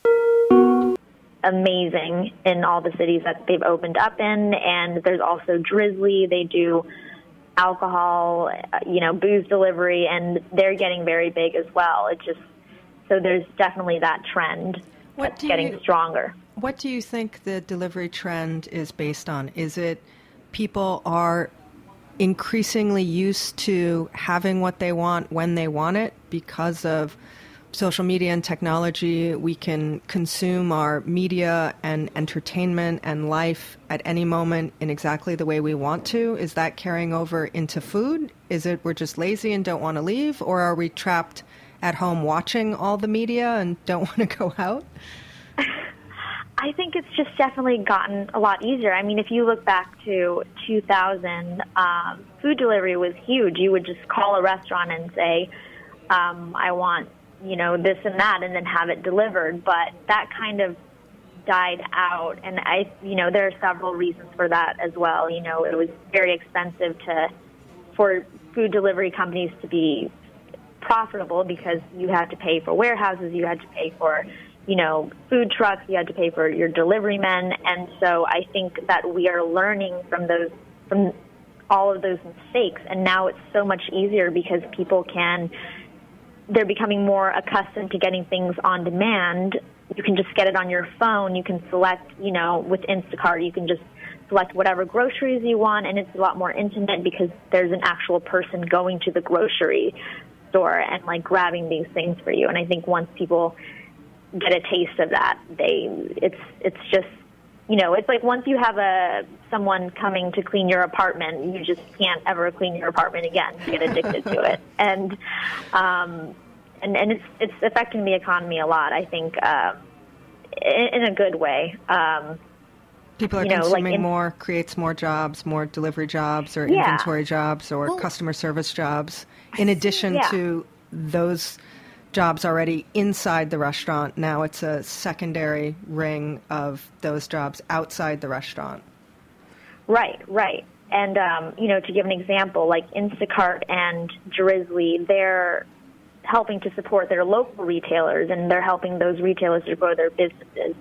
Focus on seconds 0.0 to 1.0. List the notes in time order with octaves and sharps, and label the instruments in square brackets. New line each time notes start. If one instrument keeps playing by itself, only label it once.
[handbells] A#4
[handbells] B3 [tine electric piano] F#4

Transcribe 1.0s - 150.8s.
amazing in all the cities that they've opened up in. And there's also Drizly. They do alcohol, uh, you know, booze delivery, and they're getting very big as well. It just so there's definitely that trend what that's getting you, stronger. What do you think the delivery trend is based on? Is it people are increasingly used to having what they want when they want it because of social media and technology, we can consume our media and entertainment and life at any moment in exactly the way we want to. Is that carrying over into food? Is it we're just lazy and don't want to leave? Or are we trapped at home watching all the media and don't want to go out? I think it's just definitely gotten a lot easier. I mean, if you look back to 2000, um, food delivery was huge. You would just call a restaurant and say, um, I want you know, this and that and then have it delivered. But that kind of died out. And I, you know, there are several reasons for that as well. You know, it was very expensive to, for food delivery companies to be profitable because you had to pay for warehouses, you had to pay for, you know, food trucks, you had to pay for your delivery men. And so I think that we are learning from those, from all of those mistakes. And now it's so much easier because people can, they're becoming more accustomed to getting things on demand. You can just get it on your phone. You can select, you know, with Instacart, you can just select whatever groceries you want, and it's a lot more intimate because there's an actual person going to the grocery store and like grabbing these things for you. And I think once people get a taste of that, they it's it's just you know it's like once you have a someone coming to clean your apartment, you just can't ever clean your apartment again. You get addicted to it, and um, and and it's it's affecting the economy a lot. I think uh, in, in a good way. Um, People are you know, like consuming in- more, creates more jobs, more delivery jobs or Yeah. inventory jobs or Well- customer service jobs, in addition Yeah. to those jobs already inside the restaurant. Now it's a secondary ring of those jobs outside the restaurant. Right, right. And um, you know, to give an example, like Instacart and Drizly, they're helping to support their local retailers, and they're helping those retailers to grow their businesses.